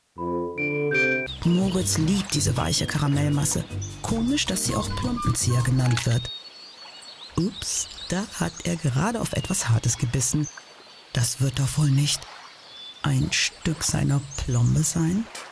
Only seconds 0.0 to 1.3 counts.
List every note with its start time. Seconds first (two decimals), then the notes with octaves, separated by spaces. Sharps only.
0.18 F2 B5
0.58 D3 D7
0.91 C3 G6 D7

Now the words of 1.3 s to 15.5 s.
Moritz liebt diese weiche Karamellmasse. Komisch, dass sie auch Plompenzieher genannt wird. Ups, da hat er gerade auf etwas Hartes gebissen. Das wird doch wohl nicht ein Stück seiner Plombe sein?